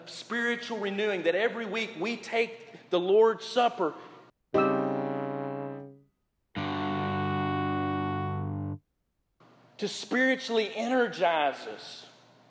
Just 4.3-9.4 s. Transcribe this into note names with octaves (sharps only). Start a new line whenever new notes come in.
C#3 G3 C4 D#4 G4 E6
G2 D3 F#4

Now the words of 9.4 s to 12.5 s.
to spiritually energize us.